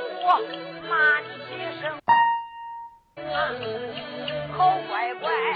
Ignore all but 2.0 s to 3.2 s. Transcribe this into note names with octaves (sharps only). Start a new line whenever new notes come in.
A#5